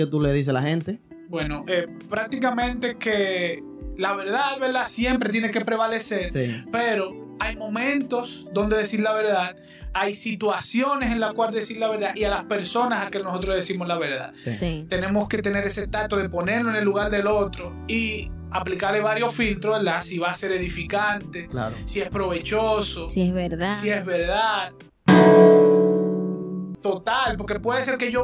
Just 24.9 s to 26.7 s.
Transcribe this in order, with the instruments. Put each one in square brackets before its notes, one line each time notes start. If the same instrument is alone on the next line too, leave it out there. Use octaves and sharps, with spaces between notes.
[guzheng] D3 E3 D#4 [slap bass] F#3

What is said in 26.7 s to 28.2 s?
total, porque puede ser que yo